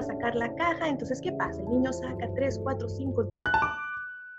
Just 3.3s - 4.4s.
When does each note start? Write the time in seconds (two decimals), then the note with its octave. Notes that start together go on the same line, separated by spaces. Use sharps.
3.46 F#6
3.54 A5
3.62 D6